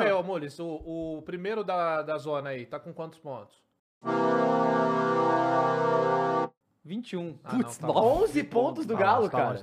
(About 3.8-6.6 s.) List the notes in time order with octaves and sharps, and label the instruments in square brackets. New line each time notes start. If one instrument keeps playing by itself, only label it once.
[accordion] C3 E3 A#3